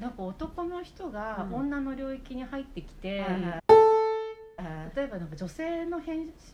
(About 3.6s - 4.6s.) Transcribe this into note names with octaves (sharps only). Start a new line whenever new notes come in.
A4